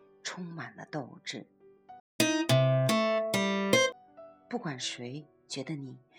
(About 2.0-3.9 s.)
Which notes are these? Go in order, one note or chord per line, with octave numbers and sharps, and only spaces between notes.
D#4
C3
A3
G3
C5